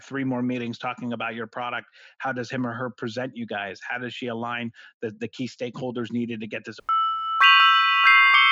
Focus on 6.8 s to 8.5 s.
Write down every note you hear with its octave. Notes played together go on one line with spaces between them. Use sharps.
E6
C#6 G6 B6 D#7 F7 F#7
E6
E6 G6 C7
D6 C#7 G7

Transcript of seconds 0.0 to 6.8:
three more meetings talking about your product, how does him or her present you guys? How does she align the the key stakeholders needed to get this